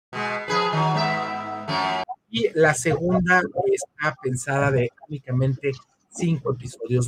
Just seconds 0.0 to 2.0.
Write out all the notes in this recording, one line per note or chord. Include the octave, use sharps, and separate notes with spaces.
B2 G#3
F3 G#4 B4
D#3 F#3
G#2 B3 E5
F#2 F3 A3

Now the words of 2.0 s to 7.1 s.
y la segunda está pensada de únicamente cinco episodios.